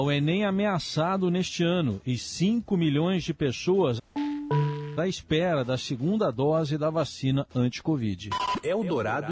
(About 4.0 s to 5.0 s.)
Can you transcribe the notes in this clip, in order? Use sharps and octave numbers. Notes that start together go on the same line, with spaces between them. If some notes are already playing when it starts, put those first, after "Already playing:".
D4
D3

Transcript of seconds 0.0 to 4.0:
o Enem ameaçado neste ano e 5 milhões de pessoas